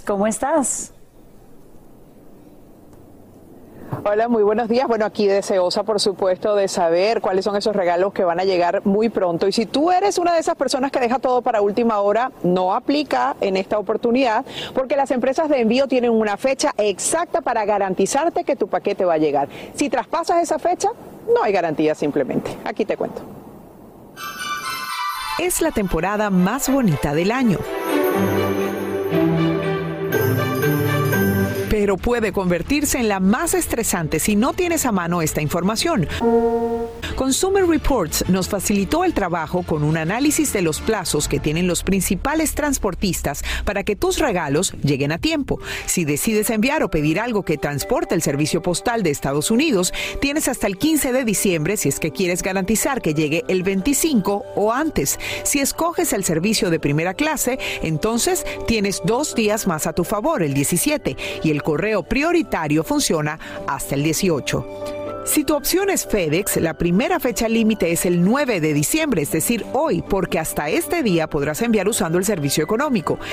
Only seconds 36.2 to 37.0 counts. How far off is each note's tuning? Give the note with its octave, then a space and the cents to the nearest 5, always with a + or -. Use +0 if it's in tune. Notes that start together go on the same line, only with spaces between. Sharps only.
A#3 +15 A#4 -25